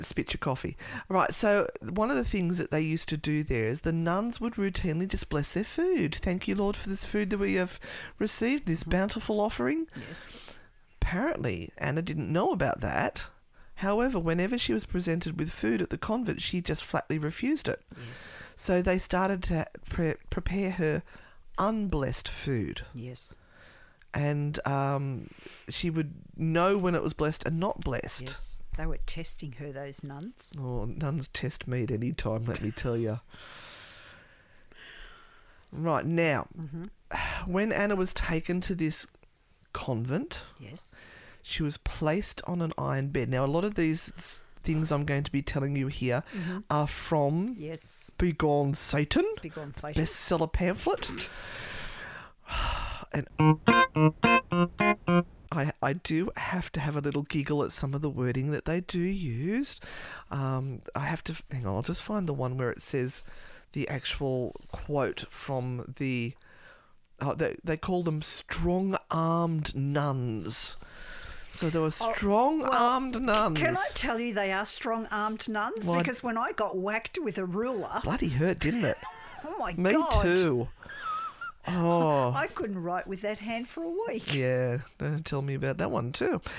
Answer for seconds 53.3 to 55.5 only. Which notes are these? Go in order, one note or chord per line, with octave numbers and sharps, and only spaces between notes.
D#3
A#3 F4 C5
D#3
A#3 F4 C5
F3
G#3 F4
F3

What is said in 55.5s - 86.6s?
I, I do have to have a little giggle at some of the wording that they do use. Um, I have to hang on. I'll just find the one where it says the actual quote from the. Oh, they they call them strong-armed nuns. So there were oh, strong-armed nuns. Can I tell you they are strong armed nuns? Well, because when I got whacked with a ruler, Bloody hurt, didn't it? oh my Me god. Me too. Oh. I couldn't write with that hand for a week. Yeah, don't tell me about that one too.